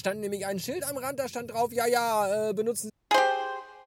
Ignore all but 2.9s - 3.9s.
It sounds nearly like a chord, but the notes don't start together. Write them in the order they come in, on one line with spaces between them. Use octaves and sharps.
G#4 C5 G4